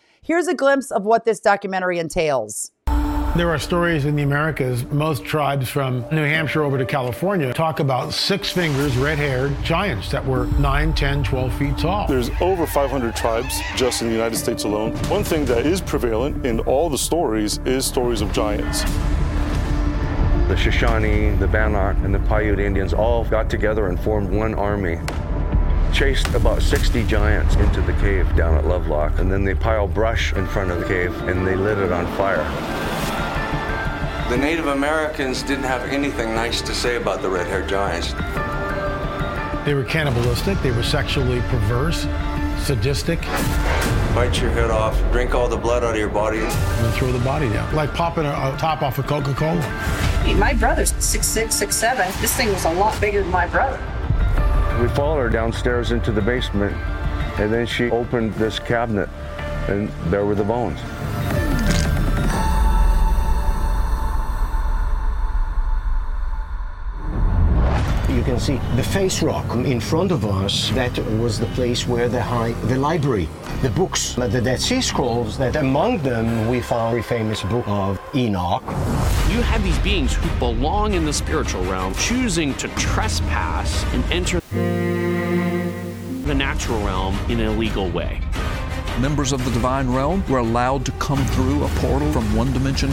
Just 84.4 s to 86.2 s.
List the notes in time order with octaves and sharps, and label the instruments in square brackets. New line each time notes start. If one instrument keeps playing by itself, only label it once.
[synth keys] G2 G3 A#3 G4 A#4 [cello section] F3
[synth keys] C4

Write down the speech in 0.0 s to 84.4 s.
Here's a glimpse of what this documentary entails. There are stories in the Americas, most tribes from New Hampshire over to California talk about six fingers, red haired giants that were 9, 10, 12 feet tall. There's over 500 tribes just in the United States alone. One thing that is prevalent in all the stories is stories of giants. The Shoshone, the Bannock, and the Paiute Indians all got together and formed one army chased about 60 giants into the cave down at Lovelock, and then they piled brush in front of the cave and they lit it on fire. The Native Americans didn't have anything nice to say about the red haired giants. They were cannibalistic, they were sexually perverse, sadistic. Bite your head off, drink all the blood out of your body, and then throw the body down. Like popping a, a top off of Coca Cola. My brother's six six, six seven. This thing was a lot bigger than my brother. We followed her downstairs into the basement, and then she opened this cabinet, and there were the bones. Can see the face rock in front of us. That was the place where the high, the library, the books, the Dead Sea Scrolls. That among them we found the famous book of Enoch. You have these beings who belong in the spiritual realm, choosing to trespass and enter